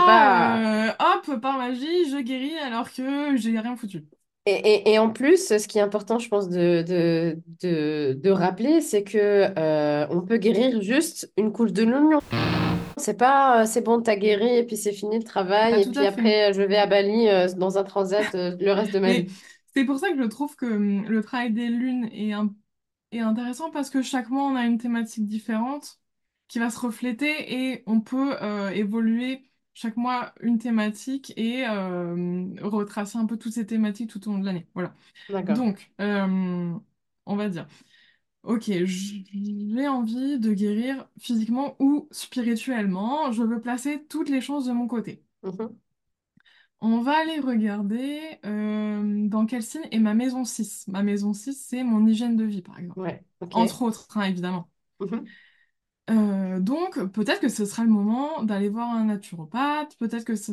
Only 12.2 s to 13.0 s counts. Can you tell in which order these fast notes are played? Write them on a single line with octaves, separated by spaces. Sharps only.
A#2 D#3 F2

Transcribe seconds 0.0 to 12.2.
pas euh, hop, par magie, je guéris alors que j'ai rien foutu. Et, et, et en plus, ce qui est important, je pense, de, de, de, de rappeler, c'est que euh, on peut guérir juste une couche de l'oignon.